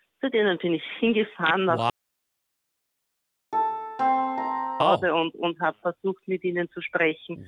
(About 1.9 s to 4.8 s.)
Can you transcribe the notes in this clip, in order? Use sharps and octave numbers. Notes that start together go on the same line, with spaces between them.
A4
C4
A#5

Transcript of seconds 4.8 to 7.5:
Hause und, und habe versucht, mit ihnen zu sprechen.